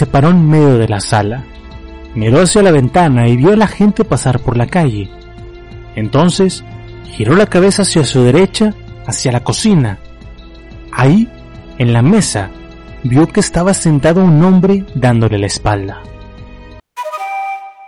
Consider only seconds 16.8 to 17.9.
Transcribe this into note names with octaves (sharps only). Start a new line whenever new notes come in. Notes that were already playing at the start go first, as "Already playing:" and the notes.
B5
D#5
D#6
G5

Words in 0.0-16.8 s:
paró en medio de la sala. Miró hacia la ventana y vio a la gente pasar por la calle. Entonces, giró la cabeza hacia su derecha, hacia la cocina. Ahí, en la mesa, vio que estaba sentado un hombre dándole la espalda.